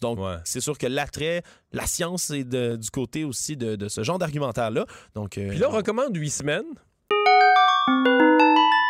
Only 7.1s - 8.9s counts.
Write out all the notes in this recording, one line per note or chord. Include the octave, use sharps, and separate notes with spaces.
G#4
F#5
G6
D6
C#6
C4
B4
D#4
A5
B5
A6